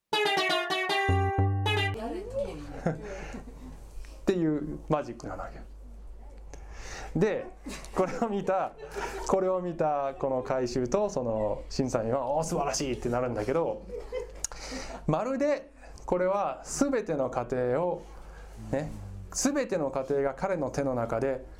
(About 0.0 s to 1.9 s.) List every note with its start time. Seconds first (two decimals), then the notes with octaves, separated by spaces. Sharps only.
0.13 G#4
0.25 G4
0.37 F#4
0.49 F4
0.70 F#4
0.89 G4
1.09 F#2
1.38 G2
1.66 G#4
1.77 G4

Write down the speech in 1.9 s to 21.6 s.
っていうマジックなわけでこれを見たこれを見たこの回収とその審査員は「お素晴らしい!」ってなるんだけどまるでこれは全ての過程をね全ての過程が彼の手の中で